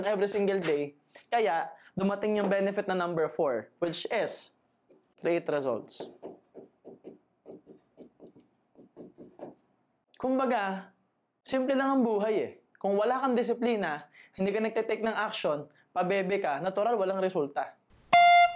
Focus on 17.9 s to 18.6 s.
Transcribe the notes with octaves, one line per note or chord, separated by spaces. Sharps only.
F5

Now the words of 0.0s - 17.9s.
every single day. Kaya, dumating yung benefit na number 4, which is create results. Kumbaga, simple lang ang buhay eh. Kung wala kang disiplina, hindi ka nagtitake ng action, pabebe ka, natural walang resulta.